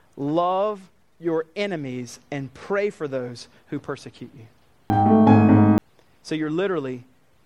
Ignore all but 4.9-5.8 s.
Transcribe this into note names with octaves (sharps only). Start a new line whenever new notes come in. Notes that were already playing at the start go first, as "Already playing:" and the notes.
Already playing: G#2 G5
A3
G#2 G#5
G#2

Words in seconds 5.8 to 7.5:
So you're literally,